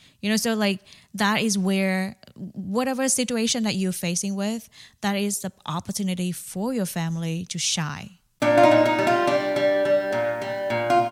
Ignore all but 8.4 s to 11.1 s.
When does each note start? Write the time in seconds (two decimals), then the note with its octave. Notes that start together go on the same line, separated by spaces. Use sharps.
8.42 A#2 D4
8.57 F4
8.63 D#4
8.71 A#2
8.85 D#4
8.99 G3
9.07 F4
9.27 G3 D4
9.56 G3
9.85 G3
10.12 A#2
10.42 G3
10.70 A#2
10.90 F4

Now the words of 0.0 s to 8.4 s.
You know so like that is where whatever situation that you're facing with that is the opportunity for your family to shine